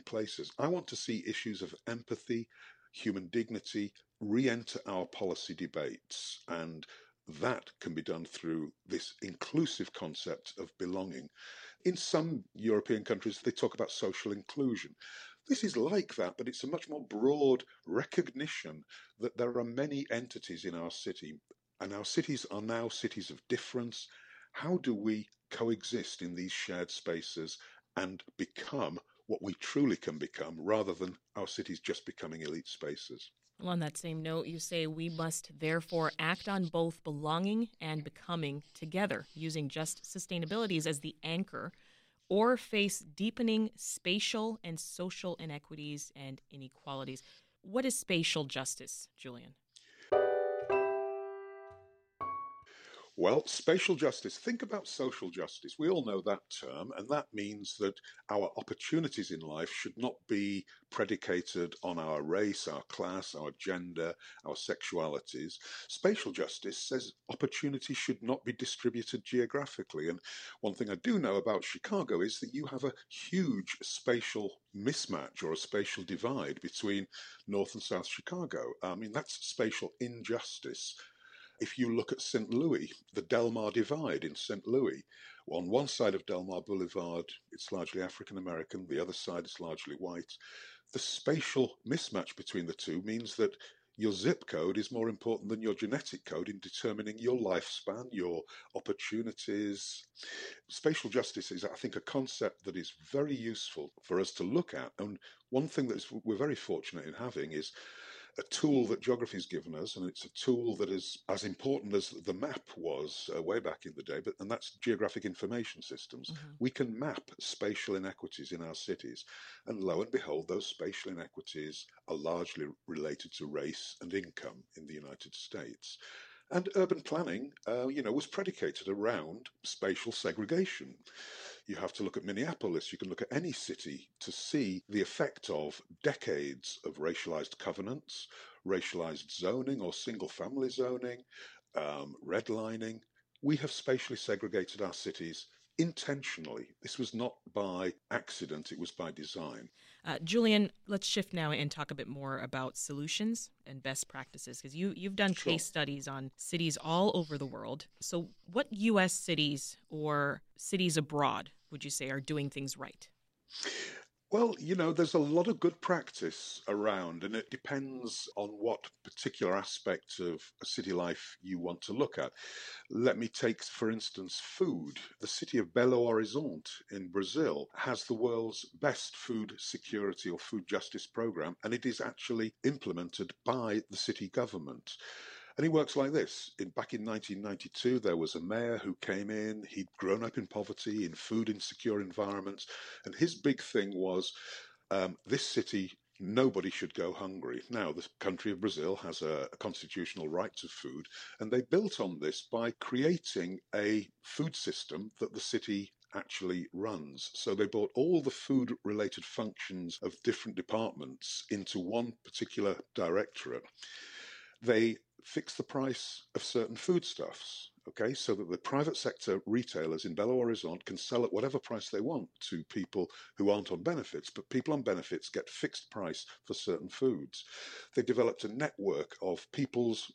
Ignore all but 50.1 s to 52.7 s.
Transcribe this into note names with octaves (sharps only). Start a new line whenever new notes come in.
G4 G#4 B4 D5 D#5 F#5
G4 E5 B5 E7
C#6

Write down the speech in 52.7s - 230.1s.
Well, spatial justice, think about social justice. We all know that term, and that means that our opportunities in life should not be predicated on our race, our class, our gender, our sexualities. Spatial justice says opportunity should not be distributed geographically. And one thing I do know about Chicago is that you have a huge spatial mismatch or a spatial divide between North and South Chicago. I mean, that's spatial injustice if you look at St. Louis, the Delmar Divide in St. Louis, on one side of Delmar Boulevard, it's largely African American, the other side is largely white. The spatial mismatch between the two means that your zip code is more important than your genetic code in determining your lifespan, your opportunities. Spatial justice is, I think, a concept that is very useful for us to look at. And one thing that we're very fortunate in having is a tool that geography has given us, and it's a tool that is as important as the map was uh, way back in the day, but and that's geographic information systems. Mm-hmm. We can map spatial inequities in our cities, and lo and behold, those spatial inequities are largely related to race and income in the United States. And urban planning, uh, you know, was predicated around spatial segregation. You have to look at Minneapolis, you can look at any city to see the effect of decades of racialized covenants, racialized zoning or single family zoning, um, redlining. We have spatially segregated our cities intentionally. This was not by accident, it was by design. Uh, Julian, let's shift now and talk a bit more about solutions and best practices because you, you've done sure. case studies on cities all over the world. So, what U.S. cities or cities abroad would you say are doing things right? Well, you know, there's a lot of good practice around, and it depends on what particular aspect of city life you want to look at. Let me take, for instance, food. The city of Belo Horizonte in Brazil has the world's best food security or food justice program, and it is actually implemented by the city government. And he works like this. In, back in 1992, there was a mayor who came in. He'd grown up in poverty, in food insecure environments. And his big thing was um, this city nobody should go hungry. Now, the country of Brazil has a, a, constitutional right to food, and they built on this by creating a food system that the city actually runs. So they brought all the food related functions of different departments into one particular directorate. They fix the price of certain foodstuffs, okay, so that the private sector retailers in Belo Horizonte can sell at whatever price they want to people who aren't on benefits, but people on benefits get fixed price for certain foods. They developed a network of people's